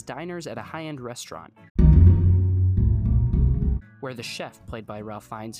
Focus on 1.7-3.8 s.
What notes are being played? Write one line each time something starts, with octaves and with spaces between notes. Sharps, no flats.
D#3
F2
F#2
A2
A#2
C#3
D#3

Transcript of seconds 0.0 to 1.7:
diners at a high end restaurant,